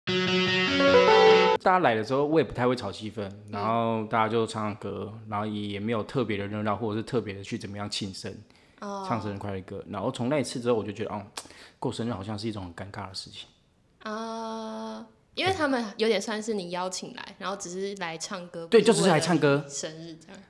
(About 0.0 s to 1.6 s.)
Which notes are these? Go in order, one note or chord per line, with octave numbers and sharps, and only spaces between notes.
F#3
F#3
F#3
C#4
C#5
F#3
B4
G4 A4
F#3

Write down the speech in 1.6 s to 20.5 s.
大家来的时候，我也不太会炒气氛，然后大家就唱唱歌，然后也也没有特别的热闹，或者是特别的去怎么样庆生，唱生日快乐歌。然后从那一次之后，我就觉得，哦，过生日好像是一种很尴尬的事情。啊，因为他们有点算是你邀请来，然后只是来唱歌，对，就只是来唱歌，生日这样。